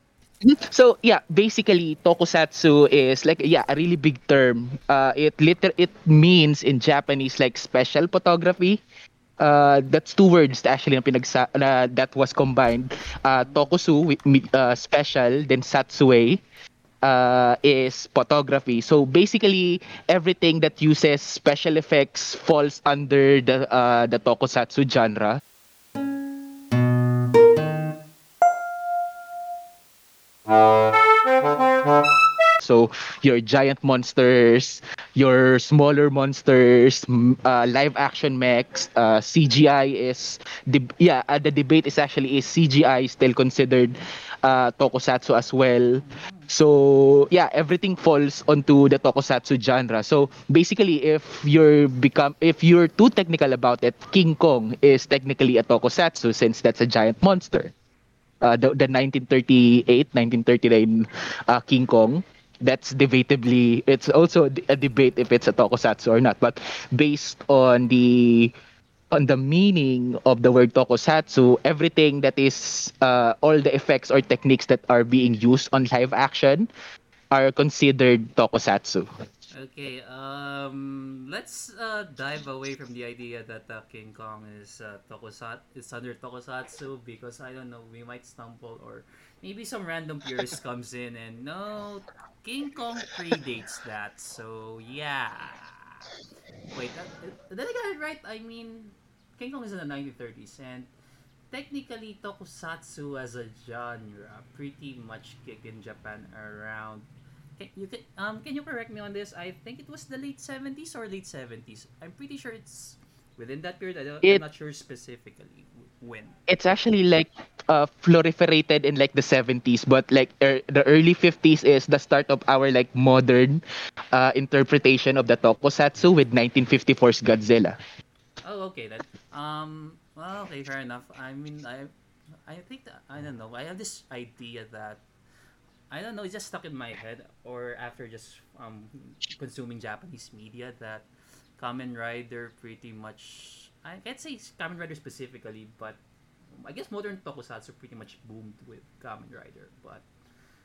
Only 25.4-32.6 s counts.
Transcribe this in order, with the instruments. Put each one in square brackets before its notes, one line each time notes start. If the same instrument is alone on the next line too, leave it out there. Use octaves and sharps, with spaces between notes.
[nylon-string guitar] C#4
B2
A#4
D#3
[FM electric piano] F5
[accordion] A2
A4
C4
D3
C4
D3
E6
E5